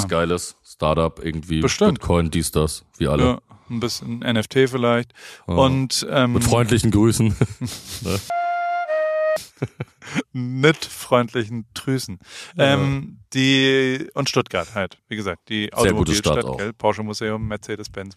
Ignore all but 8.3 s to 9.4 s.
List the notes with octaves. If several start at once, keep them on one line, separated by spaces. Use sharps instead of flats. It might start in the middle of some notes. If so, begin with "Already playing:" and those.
Already playing: F5
D#5